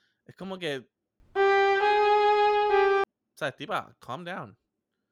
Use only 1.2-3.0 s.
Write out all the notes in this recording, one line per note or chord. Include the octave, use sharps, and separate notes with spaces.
G4
G#4
G4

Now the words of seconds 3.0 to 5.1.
¿sabes? Tipa, calm down.